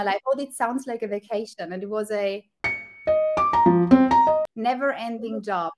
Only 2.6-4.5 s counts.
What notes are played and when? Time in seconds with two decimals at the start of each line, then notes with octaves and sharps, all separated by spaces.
2.64 C#7
3.07 D#5
3.37 D6
3.53 A#5
3.66 F3
3.91 C4
4.11 A#5
4.27 D#5